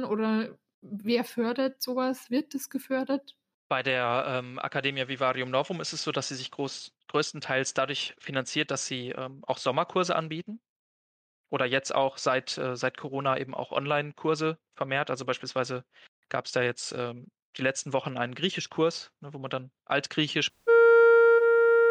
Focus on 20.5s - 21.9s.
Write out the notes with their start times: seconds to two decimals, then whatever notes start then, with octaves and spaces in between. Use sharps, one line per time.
20.68 A#4
21.40 A#4